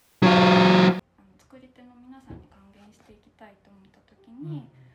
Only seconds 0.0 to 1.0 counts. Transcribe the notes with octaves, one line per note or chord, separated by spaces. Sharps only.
F#3 F4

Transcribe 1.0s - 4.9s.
あの作り手の皆さんに還元していきたいと思った時に、